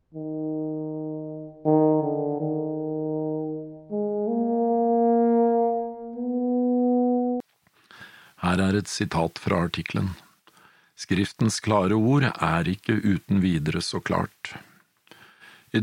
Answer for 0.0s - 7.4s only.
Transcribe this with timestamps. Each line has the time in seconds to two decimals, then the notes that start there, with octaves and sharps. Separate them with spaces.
0.14 D#3
1.65 D#3
2.03 D3
2.40 D#3
3.91 G#3
4.28 A#3
6.16 B3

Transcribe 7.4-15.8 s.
Her er et sitat fra artikkelen. Skriftens klare ord er ikke uten videre så klart. I